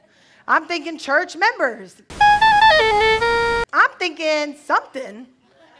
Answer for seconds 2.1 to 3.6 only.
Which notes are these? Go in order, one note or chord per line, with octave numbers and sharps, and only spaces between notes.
G#5
A5
G#5
A5
D#5
A4
G#4
A4
A#4